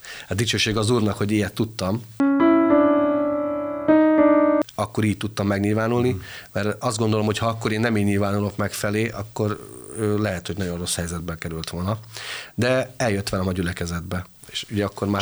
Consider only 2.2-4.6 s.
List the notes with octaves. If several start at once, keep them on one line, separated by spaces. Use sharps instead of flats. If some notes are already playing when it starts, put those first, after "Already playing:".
Already playing: C#4
E4
D4
D#4
D4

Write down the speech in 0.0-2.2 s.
a dicsőség az Úrnak, hogy ilyet tudtam,